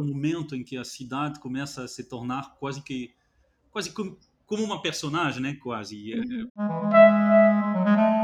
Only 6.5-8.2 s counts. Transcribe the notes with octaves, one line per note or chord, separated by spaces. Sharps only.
G#3
E3
G#3
G#3 E5
E5
G#3
F#3
G#3
A3